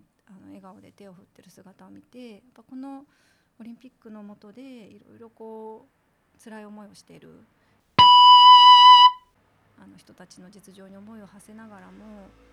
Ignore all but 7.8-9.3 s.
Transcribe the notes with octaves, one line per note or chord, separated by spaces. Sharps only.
B5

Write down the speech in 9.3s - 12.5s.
あの人たちの実情に思いを馳せながらも